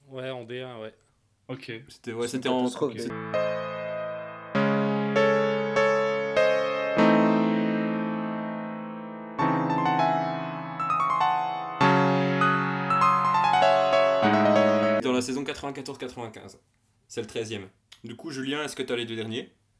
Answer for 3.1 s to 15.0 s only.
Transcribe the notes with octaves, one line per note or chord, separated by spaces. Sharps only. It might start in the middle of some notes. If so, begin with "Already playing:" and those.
Already playing: A2 E3 A4
C5 D#5
C#3 G#3 C#4
A4 C#5
A4 C#5
C5 D#5
E3 A3 C4 D#4
C#3 E3 C4 D#4 A5 C#6
A5
C6
F#5 A5
E5 G#5
E6
D#6
C#6
C6
F#5 A5
C#3 F#3 C#4 A5 C#6
D#6 F#6
E6
C6 D#6
C6
A5
G#5
F#5
C#5 E5
C#5 E5
A2 G#3 D#4 F#5
E5
D#5
C#5 E5
C#5 E5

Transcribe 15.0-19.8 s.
dans la saison 94-95. C'est le 13e. Du coup, Julien, est-ce que tu as les deux derniers?